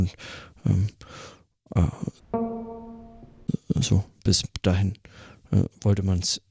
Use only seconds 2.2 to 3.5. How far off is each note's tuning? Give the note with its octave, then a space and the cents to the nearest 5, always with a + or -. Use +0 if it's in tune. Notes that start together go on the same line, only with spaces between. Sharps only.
A#3 -35